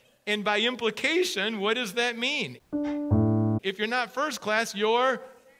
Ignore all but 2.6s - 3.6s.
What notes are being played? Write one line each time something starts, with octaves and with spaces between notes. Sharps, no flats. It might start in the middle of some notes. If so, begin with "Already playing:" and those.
D4
A2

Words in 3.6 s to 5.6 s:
If you're not first class, you're